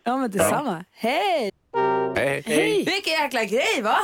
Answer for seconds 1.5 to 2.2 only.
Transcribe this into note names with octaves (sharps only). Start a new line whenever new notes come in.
C3 F#3 G4 A#4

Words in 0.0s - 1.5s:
Ja, men detsamma. Hej!